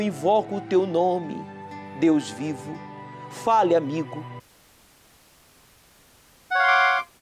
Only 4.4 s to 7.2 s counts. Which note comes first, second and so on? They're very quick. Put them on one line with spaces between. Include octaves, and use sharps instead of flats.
F#5 C#5 F5 C6 D6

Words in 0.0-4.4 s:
invoco o teu nome, Deus vivo. Fale, amigo,